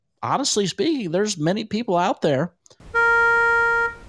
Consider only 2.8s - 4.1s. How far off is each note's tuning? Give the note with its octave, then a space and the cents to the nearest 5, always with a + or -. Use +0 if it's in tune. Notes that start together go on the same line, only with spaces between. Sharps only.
A#4 +0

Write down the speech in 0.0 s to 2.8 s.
honestly speaking, there's many people out there